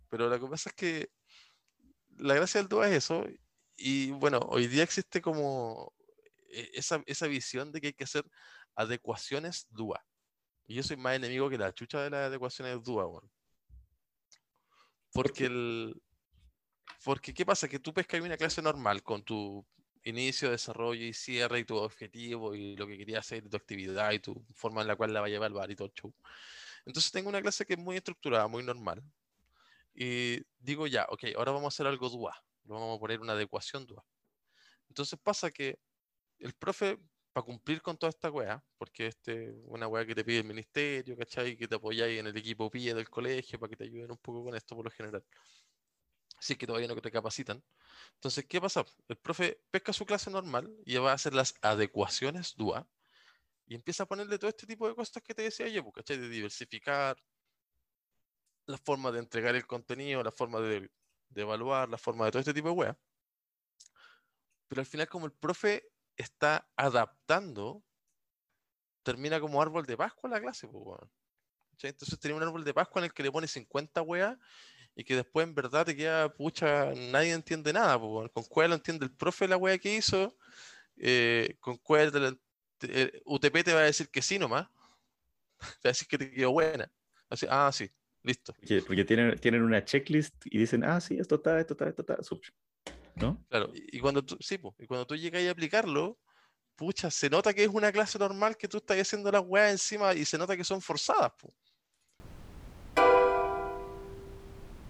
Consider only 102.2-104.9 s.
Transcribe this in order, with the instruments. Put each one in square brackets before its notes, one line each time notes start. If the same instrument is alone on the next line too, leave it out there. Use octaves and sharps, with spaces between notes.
[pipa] E4 G4 B4 F5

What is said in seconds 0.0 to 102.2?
Pero lo que pasa es que la gracia del DUA es eso. Y bueno, hoy día existe como e, esa, esa visión de que hay que hacer adecuaciones DUA. Y yo soy más enemigo que la chucha de las adecuaciones DUA, bueno. Porque el. Porque, ¿qué pasa? Que tú pescas una clase normal con tu inicio, desarrollo y cierre y tu objetivo y lo que querías hacer, tu actividad y tu forma en la cual la va a bar y todo el show. Entonces tengo una clase que es muy estructurada, muy normal. Y digo ya, ok, ahora vamos a hacer algo DUA. Vamos a poner una adecuación DUA. Entonces pasa que el profe, para cumplir con toda esta weá, porque este una weá que te pide el ministerio, ¿cachai? Que te apoyáis en el equipo PIE del colegio para que te ayuden un poco con esto por lo general. Así que todavía no te capacitan. Entonces, ¿qué pasa? El profe pesca su clase normal y va a hacer las adecuaciones DUA y empieza a ponerle todo este tipo de cosas que te decía yo, pues, ¿cachai? De diversificar la forma de entregar el contenido, la forma de, evaluar, la forma de todo este tipo de weá. Pero al final, como el profe está adaptando, termina como árbol de Pascua la clase, pues, Entonces tiene un árbol de Pascua en el que le pone 50 weas y que después en verdad te queda, pucha, nadie entiende nada. Pues, con cuál lo entiende el profe la wea que hizo, eh, con cuál UTP te va a decir que sí nomás, te va a decir que te quedó buena. Así, ah, sí, listo. Porque, tienen, tienen una checklist y dicen, ah, sí, esto está, esto está, esto está, ¿No? Claro, y, cuando tú, sí, y cuando tú llegas a aplicarlo, pucha, se nota que es una clase normal que tú estás haciendo las weas encima y se nota que son forzadas, pues.